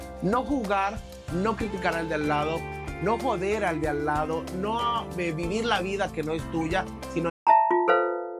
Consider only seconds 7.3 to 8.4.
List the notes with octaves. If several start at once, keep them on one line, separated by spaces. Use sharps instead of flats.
E5 A5 A#5
F4
A4 B4 C5 F5